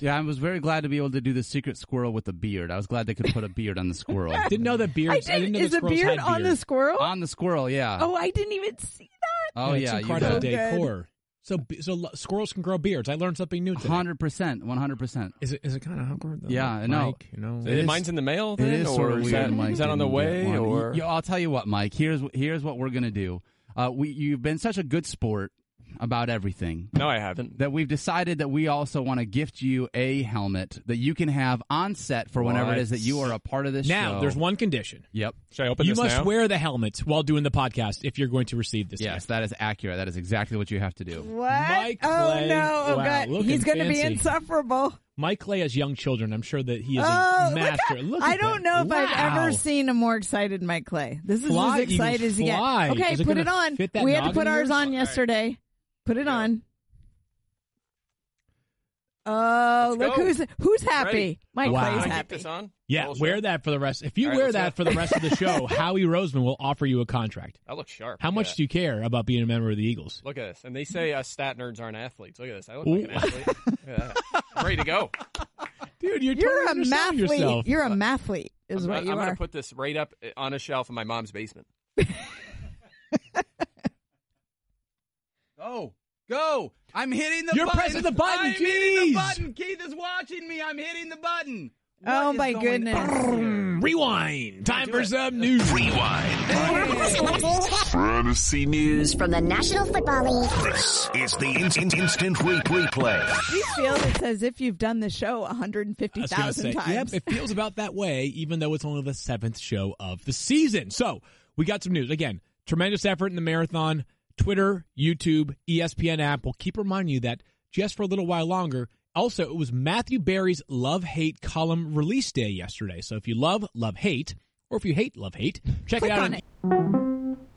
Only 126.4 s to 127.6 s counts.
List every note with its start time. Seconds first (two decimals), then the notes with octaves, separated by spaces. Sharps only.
126.64 F#3
126.71 F#4
126.79 E3
126.86 G3
126.94 C4